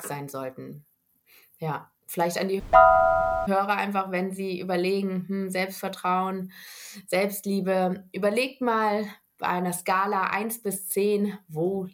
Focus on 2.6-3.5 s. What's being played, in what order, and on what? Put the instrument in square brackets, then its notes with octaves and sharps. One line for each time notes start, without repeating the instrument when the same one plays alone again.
[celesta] E5 F#5 B5 D#6 F6